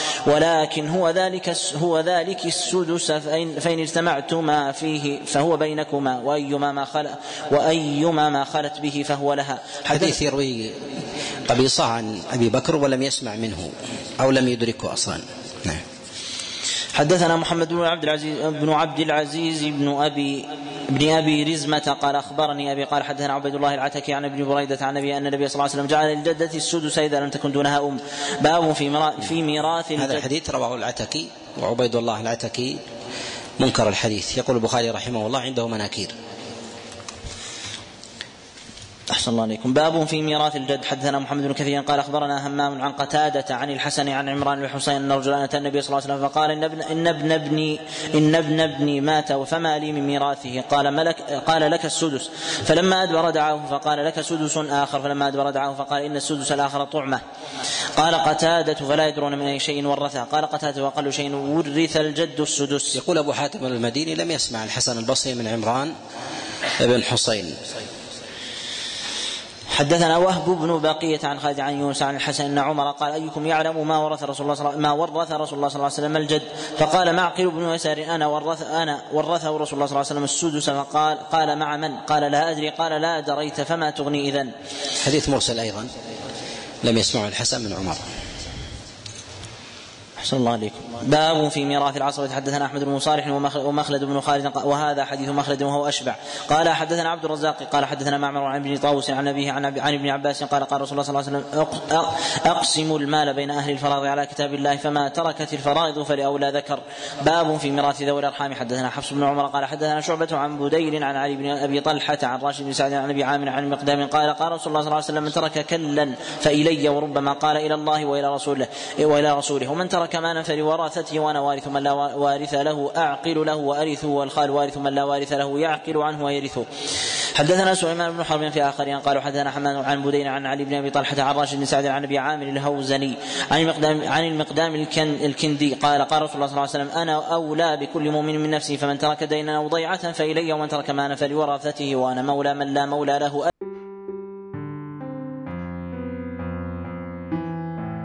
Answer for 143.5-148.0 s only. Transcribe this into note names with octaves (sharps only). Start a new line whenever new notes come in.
G3
G3
D3
C4
F2
B3
F2
F2
E3
A2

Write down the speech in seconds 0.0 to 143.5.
ولكن هو ذلك هو ذلك السدس فإن, فإن اجتمعتما فيه فهو بينكما وأيما ما خل وأيما ما خلت به فهو لها. حديث يروي قبيصة عن أبي بكر ولم يسمع منه أو لم يدركه أصلا. نعم. حدثنا محمد بن عبد العزيز بن عبد العزيز بن ابي ابن أبي رزمة قال أخبرني أبي قال حدثنا عبيد الله العتكي عن ابن بريدة عن أبي أن النبي صلى الله عليه وسلم جعل للجدة السدس إذا لم تكن دونها أم. باب في في ميراث هذا الحديث رواه العتكي وعبيد الله العتكي منكر الحديث. يقول البخاري رحمه الله عنده مناكير. أحسن الله عليكم. باب في ميراث الجد. حدثنا محمد بن كثير قال أخبرنا همام عن قتادة عن الحسن عن عمران بن حسين أن رجلا أتى النبي صلى الله عليه وسلم فقال إن ابن إن ابن ابني إن ابن ابني مات فما لي من ميراثه. قال ملك قال لك السدس. فلما أدبر دعاه فقال لك سدس آخر. فلما أدبر دعاه فقال إن السدس الآخر طعمة. قال قتادة فلا يدرون من أي شيء ورثها قال قتادة وأقل شيء ورث الجد السدس. يقول أبو حاتم المديني لم يسمع الحسن البصري من عمران بن حسين. حدثنا وهب بن بقية عن خالد عن يونس عن الحسن أن عمر قال أيكم يعلم ما ورث رسول الله صلى ما ورث رسول الله صلى الله عليه وسلم الجد؟ فقال معقل بن يسار أنا ورث أنا ورثه رسول الله صلى الله عليه وسلم السدس فقال قال مع من؟ قال لا أدري. قال لا دريت فما تغني إذا حديث مرسل أيضا. لم يسمعه الحسن من عمر. أحسن الله عليكم. باب في ميراث العصر. حدثنا أحمد بن صالح ومخلد بن خالد وهذا حديث مخلد وهو أشبع. قال حدثنا عبد الرزاق قال حدثنا معمر عن ابن طاووس عن أبيه عن, عن ابن عباس قال قال رسول الله صلى الله عليه وسلم اقسموا المال بين أهل الفرائض على كتاب الله فما تركت الفرائض فلأولى ذكر. باب في ميراث ذوي الأرحام. حدثنا حفص بن عمر قال حدثنا شعبة عن بديل عن علي بن أبي طلحة عن راشد بن سعد عن أبي عامر عن مقدام قال قال رسول الله صلى الله عليه وسلم من ترك كلا فإلي وربما قال إلى الله وإلى رسوله وإلى رسوله. ومن ترك مالا فلوراثته وأنا وارث من لا وارث له اعقل له وارثه والخال وارث من لا وارث له يعقل عنه ويرثه. حدثنا سليمان بن حرب في آخرين قالوا حدثنا حماد عن بدين عن علي بن أبي طلحة عن راشد بن سعد عن أبي عامر الهوزني عن المقدام عن المقدام الكن الكندي. قال قال رسول الله صلى الله عليه وسلم أنا أولى بكل مؤمن من نفسي فمن ترك دينا أو ضيعة فإلي ومن ترك مالا فلورثته وأنا مولى من لا مولى له